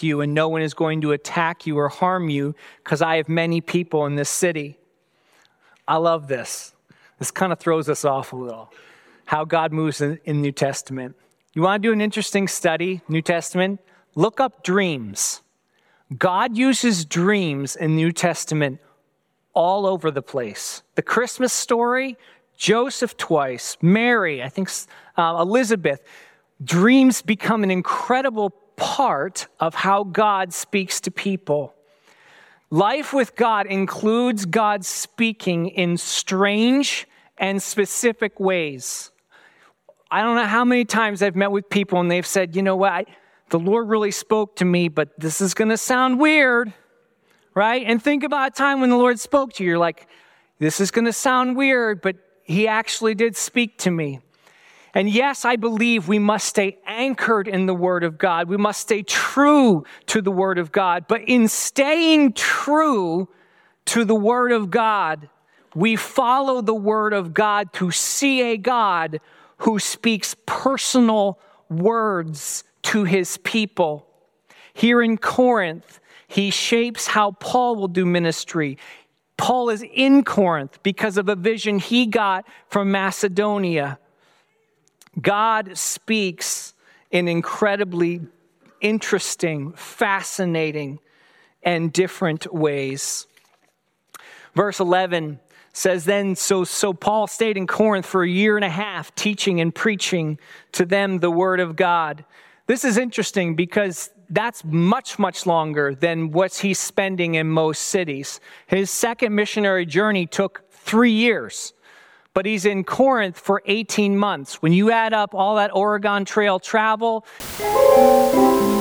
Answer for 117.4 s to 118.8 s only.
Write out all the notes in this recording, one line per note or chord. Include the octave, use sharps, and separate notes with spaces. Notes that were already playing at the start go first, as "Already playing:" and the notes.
G#4 E5 G#5
A4 C5 C#5
B3 G5
C4 E4 G4
G#3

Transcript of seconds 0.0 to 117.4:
you, and no one is going to attack you or harm you, because I have many people in this city. I love this. This kind of throws us off a little. How God moves in, in New Testament. You want to do an interesting study, New Testament? Look up dreams. God uses dreams in the New Testament all over the place. The Christmas story, Joseph twice, Mary, I think uh, Elizabeth. Dreams become an incredible part of how God speaks to people. Life with God includes God speaking in strange and specific ways. I don't know how many times I've met with people and they've said, you know what, I, the Lord really spoke to me, but this is going to sound weird, right? And think about a time when the Lord spoke to you. You're like, this is going to sound weird, but He actually did speak to me. And yes, I believe we must stay anchored in the Word of God. We must stay true to the Word of God. But in staying true to the Word of God, we follow the Word of God to see a God who speaks personal words to his people. Here in Corinth, he shapes how Paul will do ministry. Paul is in Corinth because of a vision he got from Macedonia. God speaks in incredibly interesting, fascinating, and different ways. Verse 11 says then so so Paul stayed in Corinth for a year and a half teaching and preaching to them the word of God. This is interesting because that's much much longer than what he's spending in most cities. His second missionary journey took 3 years. But he's in Corinth for 18 months. When you add up all that Oregon Trail travel